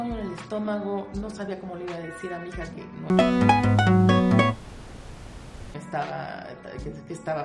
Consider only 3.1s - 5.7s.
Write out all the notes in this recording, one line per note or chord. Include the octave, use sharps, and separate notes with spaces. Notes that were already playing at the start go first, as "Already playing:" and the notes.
Already playing: F#3
B3 E5
G#2
G#5
G#2
F#5
F#3
B3 C#5
A2
C#5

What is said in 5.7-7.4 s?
estaba, que, estaba